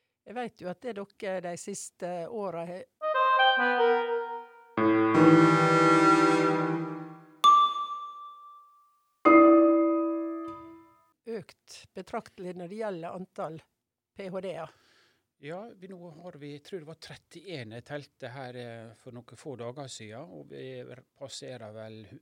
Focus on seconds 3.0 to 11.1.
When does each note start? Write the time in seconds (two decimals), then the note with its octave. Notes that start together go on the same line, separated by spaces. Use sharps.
3.02 D#5
3.15 C5
3.39 G5
3.59 B3
3.79 A#4
4.77 A2
5.14 D#3 E3 G3
7.44 D6
9.25 E4 D5 D#6 C7